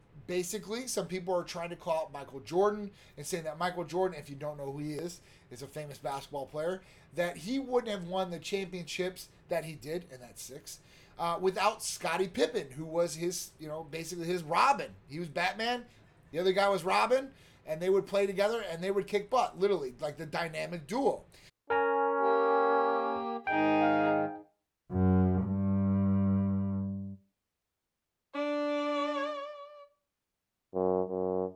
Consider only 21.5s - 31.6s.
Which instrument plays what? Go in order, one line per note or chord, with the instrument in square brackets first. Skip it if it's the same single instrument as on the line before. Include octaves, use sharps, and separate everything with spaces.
[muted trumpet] C#4 [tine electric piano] A#4 G#5 A#5
[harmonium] A#3 G4
[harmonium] G#2 D#3 [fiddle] D#4 G#4 [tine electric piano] G5
[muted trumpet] F5
[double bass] F#2
G2
[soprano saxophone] D4 [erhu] D5
[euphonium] F#2
F#2